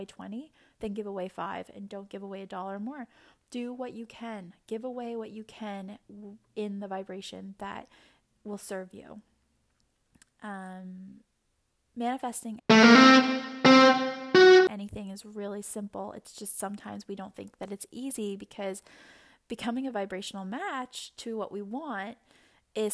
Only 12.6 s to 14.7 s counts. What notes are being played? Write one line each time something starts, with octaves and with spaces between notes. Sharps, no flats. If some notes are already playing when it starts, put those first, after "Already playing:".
A3
A#3
C4
C4
F#4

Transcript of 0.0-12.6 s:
20, then give away 5 and don't give away a dollar more. Do what you can. Give away what you can in the vibration that will serve you. Um manifesting